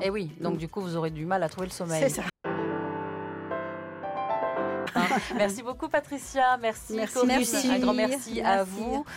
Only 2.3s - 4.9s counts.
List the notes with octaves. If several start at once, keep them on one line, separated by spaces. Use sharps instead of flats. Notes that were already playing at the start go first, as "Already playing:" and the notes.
G1 G2 E3 G4 C5
E4 A4
D4 G4
D4
C5 E5
D5 G5
G5 C6
E5 A5
C5 E5
G1 G2 D3 C4 E4 G4 C5